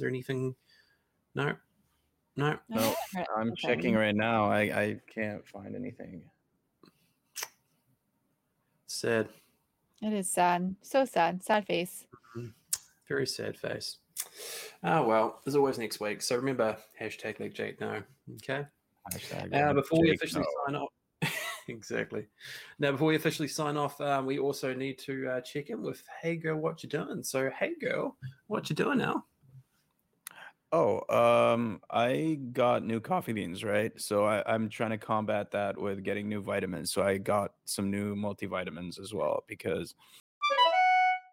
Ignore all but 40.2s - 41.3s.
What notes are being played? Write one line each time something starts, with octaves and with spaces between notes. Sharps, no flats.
D6
C#5
B5
E5
F#5